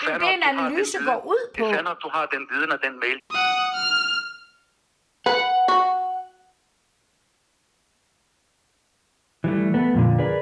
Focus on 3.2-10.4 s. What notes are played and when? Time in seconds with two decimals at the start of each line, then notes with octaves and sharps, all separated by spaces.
3.30 F#5 D#6
3.74 F6
5.26 B4 F#5
5.68 F#4
9.44 E3 G3 A3
9.74 A3 B3
9.94 F2 A#2 D3
10.18 G#4 A#4 B4 D5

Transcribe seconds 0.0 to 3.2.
nok, en analyse går ud Det er på. fair du har den viden og den mail.